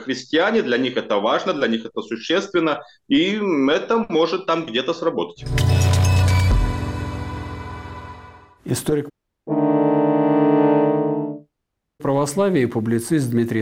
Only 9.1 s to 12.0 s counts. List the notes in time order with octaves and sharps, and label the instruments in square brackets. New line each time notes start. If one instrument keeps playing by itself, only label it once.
[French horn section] D3 D#3 A3 D4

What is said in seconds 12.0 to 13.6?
православия и публицист Дмитрий